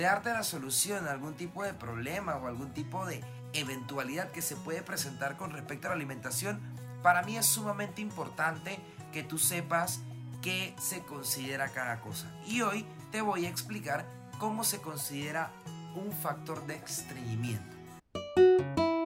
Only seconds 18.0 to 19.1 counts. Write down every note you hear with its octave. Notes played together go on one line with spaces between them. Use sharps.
D5
F#4
C#3
E4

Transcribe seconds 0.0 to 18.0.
darte la solución a algún tipo de problema o algún tipo de eventualidad que se puede presentar con respecto a la alimentación, para mí es sumamente importante que tú sepas qué se considera cada cosa. Y hoy te voy a explicar cómo se considera un factor de estreñimiento.